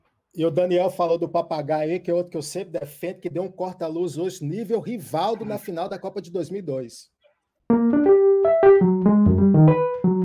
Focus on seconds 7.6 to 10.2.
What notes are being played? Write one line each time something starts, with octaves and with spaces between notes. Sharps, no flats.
A#3
D4
G4
E5
G4
F#3
G#3
F#2
G3
D#3
B4
F#3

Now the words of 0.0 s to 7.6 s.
e, o Daniel falou do papagaio aí, que é outro que eu sempre defendo, que deu um corta-luz hoje, nível Rivaldo na final da Copa de 2002.